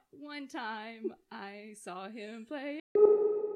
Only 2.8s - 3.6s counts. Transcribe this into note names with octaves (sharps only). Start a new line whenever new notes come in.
G#4